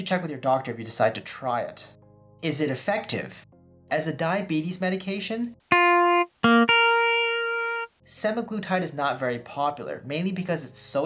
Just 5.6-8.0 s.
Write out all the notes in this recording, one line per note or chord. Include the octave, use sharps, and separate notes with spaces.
F4
A#3
A#4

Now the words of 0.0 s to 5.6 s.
check with your doctor if you decide to try it. Is it effective? As a diabetes medication,